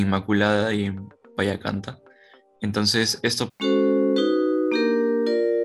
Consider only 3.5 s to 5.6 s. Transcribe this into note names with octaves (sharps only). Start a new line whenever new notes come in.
G#3 C#4 F#4 A4 C5
D#4 F#4 B4
A#3 D4 G4 A#4
F4 A#4 D5